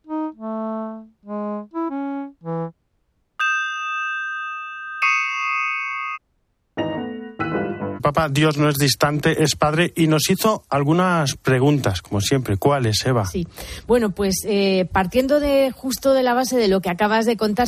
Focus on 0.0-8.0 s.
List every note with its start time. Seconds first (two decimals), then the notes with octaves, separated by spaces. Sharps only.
0.07 D#4
0.35 A3
1.25 G#3
1.74 E4
1.90 C#4
2.43 E3
3.40 D#6 G6 E7
5.02 C#6 D#6 C7 C#7 D#7 E7
6.77 G#1 E2 D#4 A#5 A#6 F7
6.94 A3 B3
7.39 D#2 E3 E6 F#6 B6 D#7
7.52 G1 E2 G#2 G3 F4 E7
7.80 G1 G2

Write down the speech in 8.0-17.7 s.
Papa, Dios no es distante, es Padre, y nos hizo algunas preguntas, como siempre. ¿Cuáles, Eva? Sí. Bueno, pues eh, partiendo de justo de la base de lo que acabas de contar,